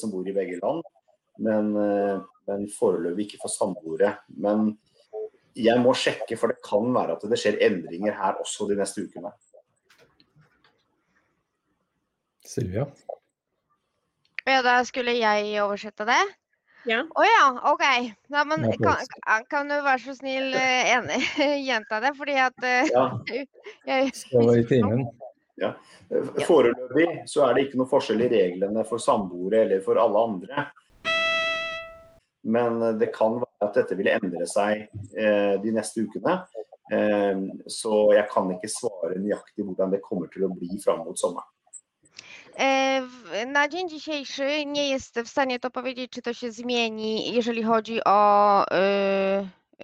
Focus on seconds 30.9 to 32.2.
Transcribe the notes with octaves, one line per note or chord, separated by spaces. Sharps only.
E5